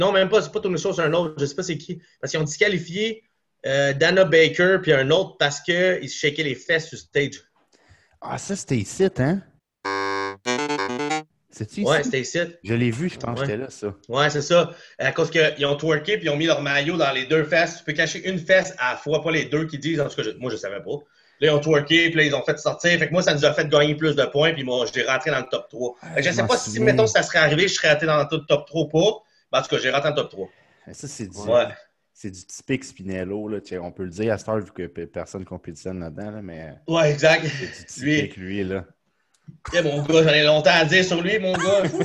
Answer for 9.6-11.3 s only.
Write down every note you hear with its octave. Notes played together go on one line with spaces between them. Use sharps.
G2
B2
D3
D3
G2
B2
D3
D#3